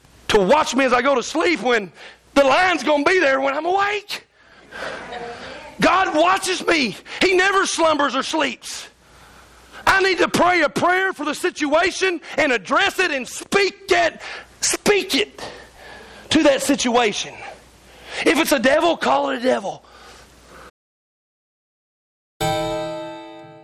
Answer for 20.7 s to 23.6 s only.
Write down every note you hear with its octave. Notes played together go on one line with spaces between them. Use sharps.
E4 A4 D#5 G5 A5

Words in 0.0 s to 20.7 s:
to watch me as I go to sleep when the line's going to be there when I'm awake? God watches me. He never slumbers or sleeps. I need to pray a prayer for the situation and address it and speak it. Speak it. to that situation. If it's a devil, call it a devil.